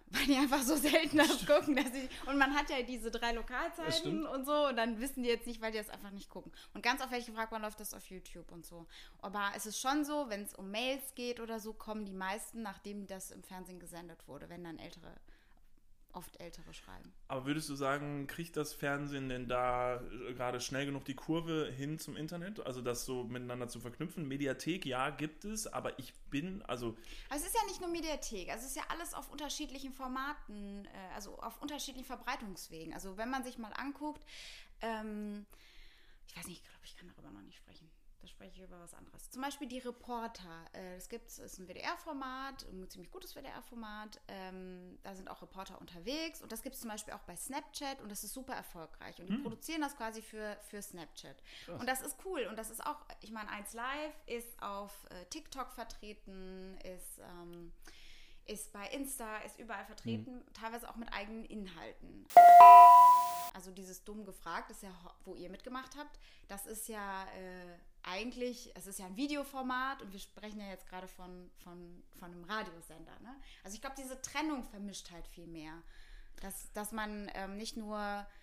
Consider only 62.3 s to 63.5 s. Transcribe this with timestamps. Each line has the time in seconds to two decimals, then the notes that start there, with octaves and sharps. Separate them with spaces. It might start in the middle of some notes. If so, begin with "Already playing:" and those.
62.37 F5
62.49 F5
62.60 B5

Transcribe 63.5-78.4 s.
Also dieses dumm gefragt, ist ja, wo ihr mitgemacht habt, das ist ja äh, eigentlich, es ist ja ein Videoformat und wir sprechen ja jetzt gerade von, von, von einem Radiosender. Ne? Also ich glaube, diese Trennung vermischt halt viel mehr. Dass, dass man ähm, nicht nur